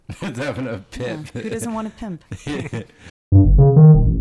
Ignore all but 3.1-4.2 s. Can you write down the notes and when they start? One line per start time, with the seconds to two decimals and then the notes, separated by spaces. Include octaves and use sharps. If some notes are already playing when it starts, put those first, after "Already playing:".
3.32 G2
3.45 G1
3.58 C#3
3.76 D#3
3.94 D#1
4.06 A1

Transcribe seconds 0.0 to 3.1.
it's having a yeah, who doesn't want a pimp? you,